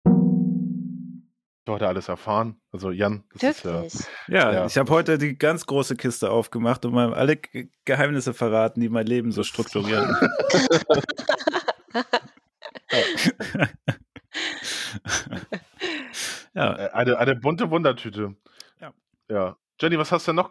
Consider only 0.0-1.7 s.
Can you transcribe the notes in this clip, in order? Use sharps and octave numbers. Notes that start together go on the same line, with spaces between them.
E3 F#3 A#3 B3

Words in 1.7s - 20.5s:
wir heute alles erfahren. Also Jan, das Wirklich? ist ja. Ja, ja. ich habe heute die ganz große Kiste aufgemacht und mal alle Geheimnisse verraten, die mein Leben so strukturieren. ja. Eine, eine bunte Wundertüte. Ja. Ja. Jenny, was hast du denn noch